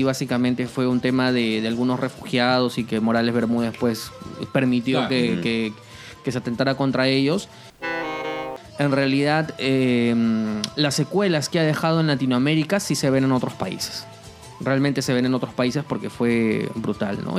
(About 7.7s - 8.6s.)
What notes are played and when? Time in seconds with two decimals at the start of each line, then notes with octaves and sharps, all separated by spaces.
7.82 C3 E3
8.02 D#3
8.23 D#3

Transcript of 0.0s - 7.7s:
básicamente fue un tema de, de algunos refugiados y que Morales Bermúdez pues permitió que, que- que se atentara contra ellos,